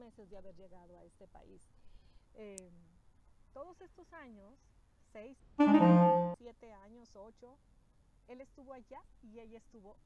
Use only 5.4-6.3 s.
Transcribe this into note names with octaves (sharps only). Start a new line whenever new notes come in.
D4
G#3
D#4
F3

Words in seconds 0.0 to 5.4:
meses de haber llegado a este país. Em, todos estos años, 6,